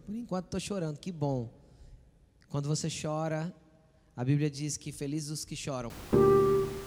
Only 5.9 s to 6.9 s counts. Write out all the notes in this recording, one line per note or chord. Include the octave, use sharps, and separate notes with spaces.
D2 A#2 G4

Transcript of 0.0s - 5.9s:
Por enquanto estou chorando. Que bom. Quando você chora, a Bíblia diz que felizes os que choram.